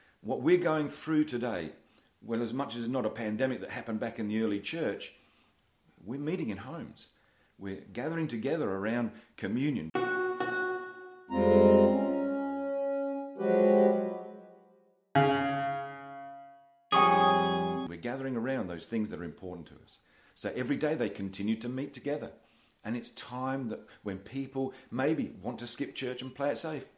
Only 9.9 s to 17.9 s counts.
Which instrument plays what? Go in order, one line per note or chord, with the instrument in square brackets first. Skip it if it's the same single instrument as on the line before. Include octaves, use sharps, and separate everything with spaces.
[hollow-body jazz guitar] F#4
F#4
[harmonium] F2 G3 G#3 C4 F4 A#5
C#4
F3 F#3 G#3 F#4 G4 B4
[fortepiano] C#3
[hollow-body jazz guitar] F2 G3 C#5 [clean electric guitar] G#4 [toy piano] G5 C#6 D#6